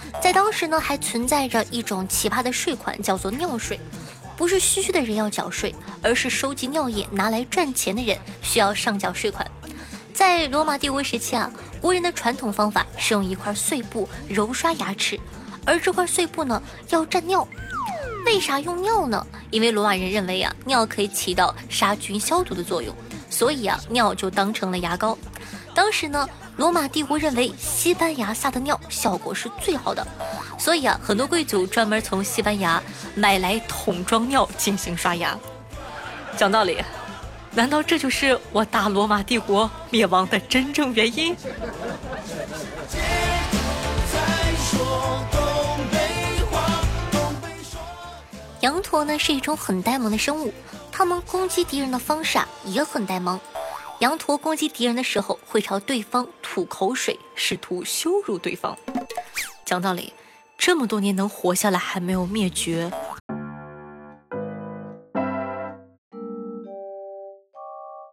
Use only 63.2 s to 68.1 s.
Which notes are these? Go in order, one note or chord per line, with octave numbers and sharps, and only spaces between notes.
D2
G#1 B4
G2 C4 E5 B5
G3 G#3 A#3 D4 A#4 E6
G4 D5 G5
C#5 D#5 G5 C#6 D6